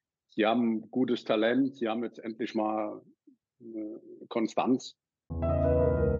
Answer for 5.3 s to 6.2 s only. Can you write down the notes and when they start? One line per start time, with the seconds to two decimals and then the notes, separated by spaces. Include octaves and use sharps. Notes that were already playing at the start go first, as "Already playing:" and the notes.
Already playing: E2 C#3
5.42 E5
5.49 C#4 D#5
5.64 B4
5.81 C#2 A#4
5.96 A#4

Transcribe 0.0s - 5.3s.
sie haben gutes Talent, sie haben jetzt endlich mal äh, Konstanz,